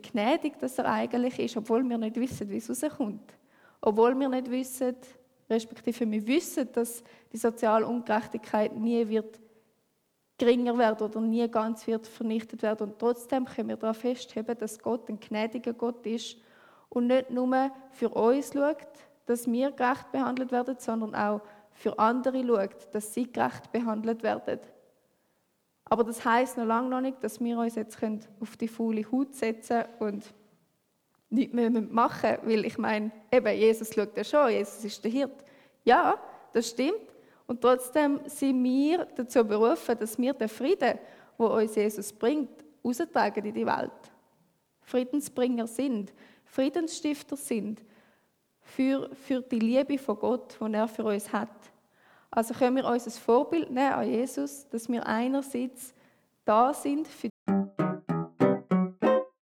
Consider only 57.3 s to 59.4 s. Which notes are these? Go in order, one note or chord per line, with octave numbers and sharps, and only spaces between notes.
G2
D#3 F#3
E2
C3 D#3 G3 B3
F#3
A3 D#4 F#4 C5